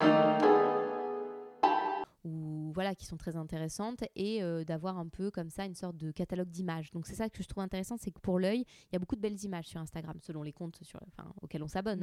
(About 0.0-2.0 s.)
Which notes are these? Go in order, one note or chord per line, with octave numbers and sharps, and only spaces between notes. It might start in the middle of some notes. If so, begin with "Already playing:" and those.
D#3 A3 A#3 D#4
B3 G#4 A4
G4 A5 B5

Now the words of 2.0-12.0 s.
ou voilà qui sont très intéressantes et euh, d'avoir un peu comme ça une sorte de catalogue d'images. Donc c'est ça que je trouve intéressant, c'est que pour l'œil, il y a beaucoup de belles images sur Instagram selon les comptes sur, enfin, auxquels on s'abonne.